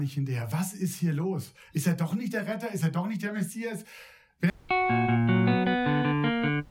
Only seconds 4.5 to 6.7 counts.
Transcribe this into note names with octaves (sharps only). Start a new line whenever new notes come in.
F#4
A#2
A#2
F#3
B3
B3
D3
D3
A#3
D3